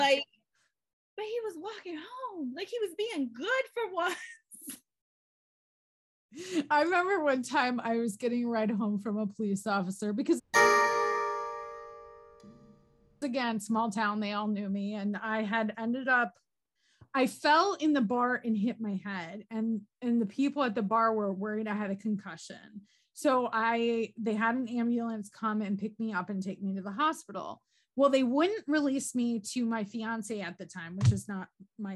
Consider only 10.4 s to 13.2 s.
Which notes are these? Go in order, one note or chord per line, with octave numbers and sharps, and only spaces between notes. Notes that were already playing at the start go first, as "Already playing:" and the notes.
G#4 A#4 D5 A#5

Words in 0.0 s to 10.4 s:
Like, but he was walking home. Like he was being good for once. I remember one time I was getting a ride home from a police officer because,